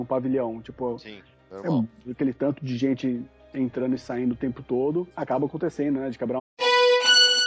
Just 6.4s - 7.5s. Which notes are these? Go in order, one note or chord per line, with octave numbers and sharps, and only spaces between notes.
B4
F#6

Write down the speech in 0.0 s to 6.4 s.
pavilhão. Tipo, Sim. É, aquele tanto de gente entrando e saindo o tempo todo, acaba acontecendo, né? De quebrar